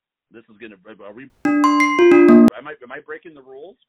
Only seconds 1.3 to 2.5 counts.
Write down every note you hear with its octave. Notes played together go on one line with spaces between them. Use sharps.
D4
C6
C7
F4
D4
A#3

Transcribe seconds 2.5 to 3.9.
Am I, am I breaking the rules?